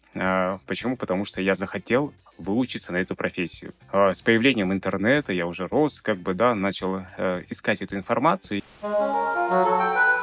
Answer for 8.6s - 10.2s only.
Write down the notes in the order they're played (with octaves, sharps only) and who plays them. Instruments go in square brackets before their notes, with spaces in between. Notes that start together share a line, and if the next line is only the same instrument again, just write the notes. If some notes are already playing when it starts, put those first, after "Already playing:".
[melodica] G#3
C#4
A#4
F4
F#3
A4
G5
B4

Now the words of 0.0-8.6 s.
А, почему? Потому что я захотел выучиться на эту профессию. А, с появлением интернета я уже рос, как бы, да, начал э, искать эту информацию,